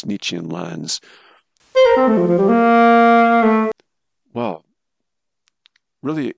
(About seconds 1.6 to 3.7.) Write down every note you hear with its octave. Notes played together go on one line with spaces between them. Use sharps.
C5
A#4
C4
A3
F3
F3
G3
A#3
A3